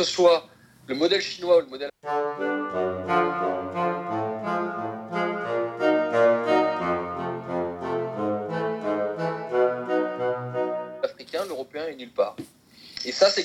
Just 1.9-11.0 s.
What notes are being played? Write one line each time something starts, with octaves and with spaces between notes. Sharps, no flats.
D3
G3 B3 D4
F#2
D3 F3
F#2
D3 F3
A2
F3 G#3
A2
F3 G#3
A#2
F#3 A#3 D#4
A#2
F#3 A#3 D#4
F2
C3 F3 A3
F2
C3 F3 A3
G#2
E3 A3
G#2
E3 A3
B2
F#3 B3 D#4
B2
F#3 B3 D#4